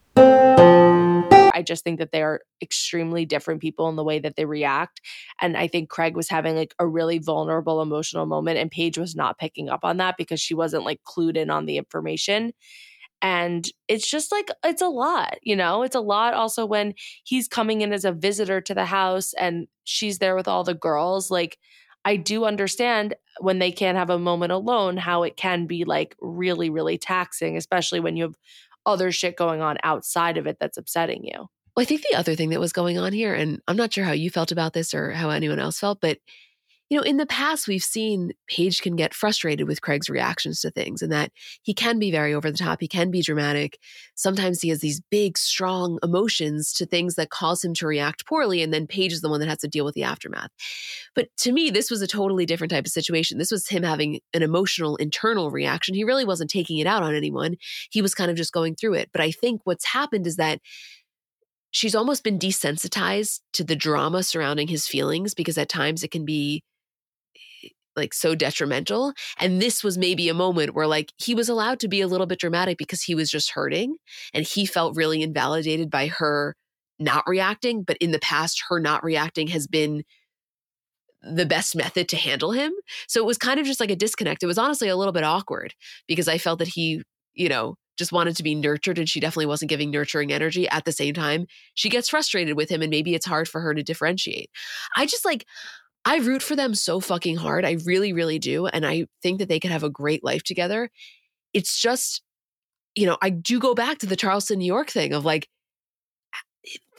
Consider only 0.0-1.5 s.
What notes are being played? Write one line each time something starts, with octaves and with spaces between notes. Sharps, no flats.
C4
F3
G4